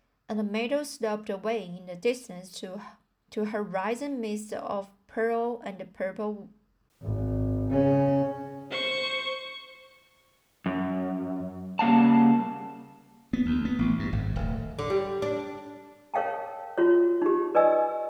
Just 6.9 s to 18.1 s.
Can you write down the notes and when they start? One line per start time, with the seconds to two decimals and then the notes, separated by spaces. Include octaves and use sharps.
7.02 G#1
7.70 C#3 C#4
8.70 C5 C#6
10.66 F#2
11.79 C#3 G3 A#3 F5 F#5 A5
13.33 B3
13.46 D2
13.65 B3
13.79 A1
13.99 G2
14.13 G#1
14.36 D1
14.79 D3
14.90 G3
15.22 D4
16.14 A#4 C#5 F5 G5 A5
16.78 F4 F#4 C#5
17.22 D#4 G4
17.55 B4 D5 D#5 G#5 E6